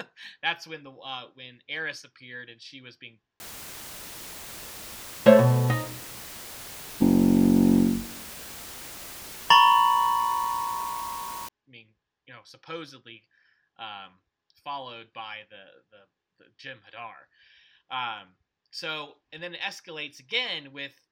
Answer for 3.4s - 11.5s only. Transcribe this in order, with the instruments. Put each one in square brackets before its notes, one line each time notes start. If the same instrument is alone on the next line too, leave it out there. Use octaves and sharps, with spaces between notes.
[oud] A3 C5 C#5
B2
D#4
[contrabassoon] F#1
[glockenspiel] A#5 B5 C#6 A6 F#7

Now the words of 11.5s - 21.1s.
being you know supposedly um, followed by the the, the Jem'Hadar. Um, so and then it escalates again with